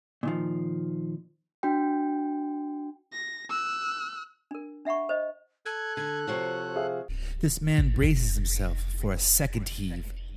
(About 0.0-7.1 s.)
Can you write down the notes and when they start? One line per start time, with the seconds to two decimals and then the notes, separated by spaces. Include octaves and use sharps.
0.23 A#2 D#3 F3
1.63 D4 F#4 G5
3.13 A#6
3.49 E6 F#6
4.51 D4 A#4
4.85 D4 E5 F#5 B5 C#6
5.09 C5 D#5
5.66 A4 F#6 G#6
5.97 D3 G#6
6.27 C3 F3 F#4 C#5
6.76 G#4 E5 F5